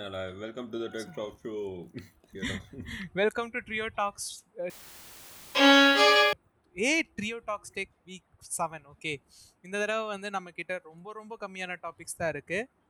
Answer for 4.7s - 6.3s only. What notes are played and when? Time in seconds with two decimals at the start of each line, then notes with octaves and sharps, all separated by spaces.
5.55 C#4
5.95 G#4 D5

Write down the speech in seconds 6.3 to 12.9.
a Trio Talks tech week seven okay இந்த தடவை வந்து நம்ம கிட்ட ரொம்ப ரொம்ப கம்மியான topics தான் இருக்கு